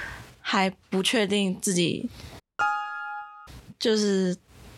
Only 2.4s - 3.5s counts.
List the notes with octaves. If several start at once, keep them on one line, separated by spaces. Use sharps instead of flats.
G#5 D#6 F6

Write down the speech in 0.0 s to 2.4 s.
还不确定自己